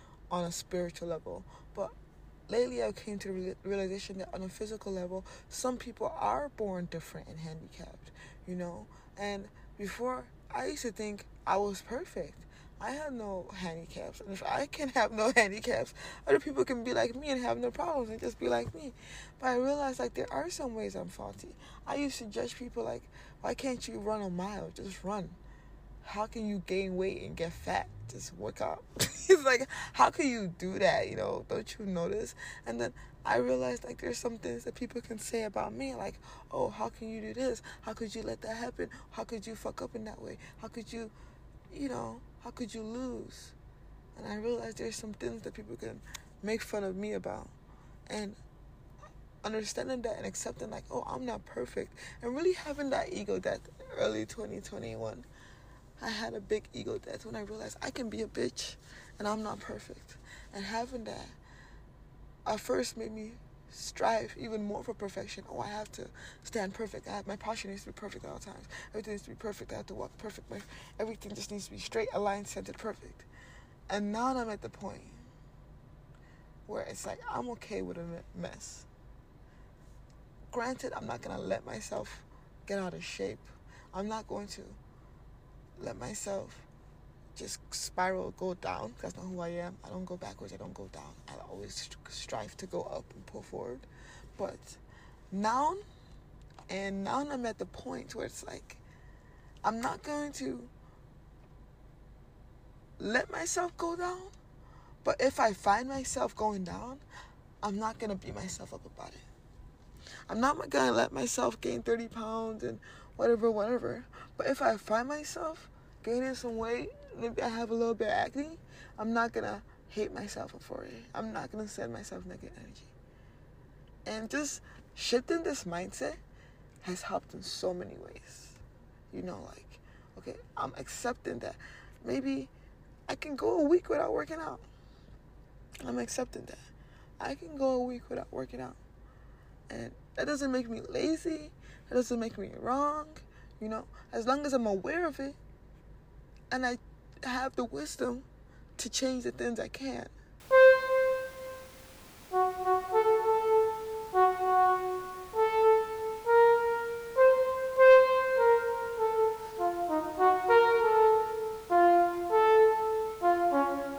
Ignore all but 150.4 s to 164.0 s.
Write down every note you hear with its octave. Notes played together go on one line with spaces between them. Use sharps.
C5
F#4
F#4
A4
A4
F#4
F#4
A4
A#4
C5
C5
A#4
A4
F4
D#4
F#4
A#4
A4
F4
A4
F4
C#4